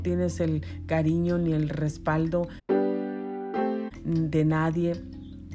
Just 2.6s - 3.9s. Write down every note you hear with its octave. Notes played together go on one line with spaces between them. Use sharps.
G3 B3 D4 G4
A3 C4 G4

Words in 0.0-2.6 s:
tienes el cariño ni el respaldo